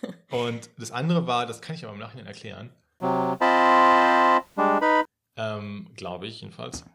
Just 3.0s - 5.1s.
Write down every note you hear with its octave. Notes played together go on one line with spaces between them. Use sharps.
C3 F#3
C4 F4 C5 D#5 A5 B5
G3 G#3 D4
D#4 B4 B5